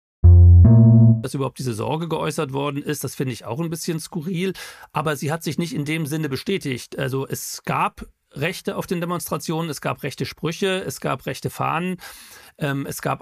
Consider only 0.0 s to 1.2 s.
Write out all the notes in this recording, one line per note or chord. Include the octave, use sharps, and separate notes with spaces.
F2
A#2 A3 A#3